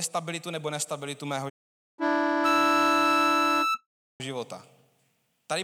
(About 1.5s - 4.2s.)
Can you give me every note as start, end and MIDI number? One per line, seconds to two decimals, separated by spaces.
2.01 3.61 62
2.01 3.61 64
2.45 3.74 88